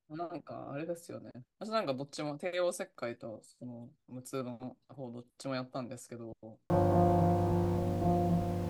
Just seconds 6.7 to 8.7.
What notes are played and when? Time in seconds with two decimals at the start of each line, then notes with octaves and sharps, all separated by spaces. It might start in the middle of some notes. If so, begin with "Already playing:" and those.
Already playing: G1 F3
6.91 F3
7.19 F3
7.46 F3
7.74 G1
8.01 F3
8.29 F3